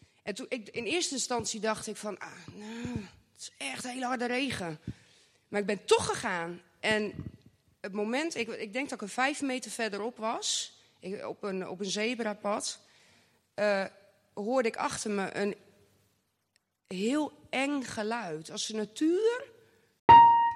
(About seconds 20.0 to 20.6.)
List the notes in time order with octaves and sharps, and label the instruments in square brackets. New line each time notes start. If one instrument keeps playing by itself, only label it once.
[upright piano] A#5